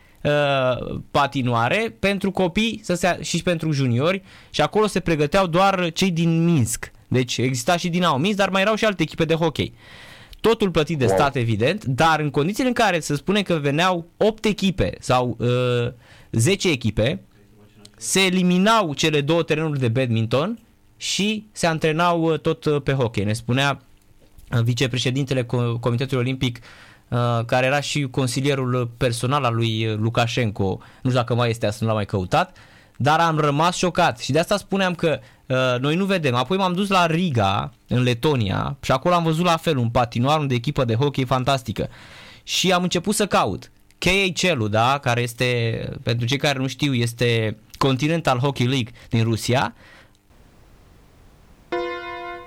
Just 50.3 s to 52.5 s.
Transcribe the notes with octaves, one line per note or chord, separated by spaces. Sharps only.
F4 B4 C6